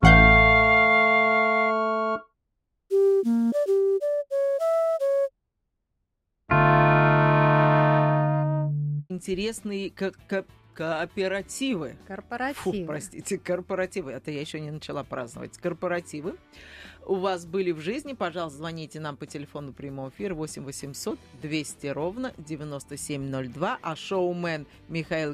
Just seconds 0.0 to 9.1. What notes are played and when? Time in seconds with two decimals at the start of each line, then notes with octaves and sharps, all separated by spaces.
0.03 A1 A3 F5 F#5 C#6 F6 G6
2.91 G4
3.24 A#3
3.53 D5
3.67 G4
4.01 D5
4.31 C#5
4.60 E5
5.00 C#5
6.51 D3 A3 B3 D#4 F4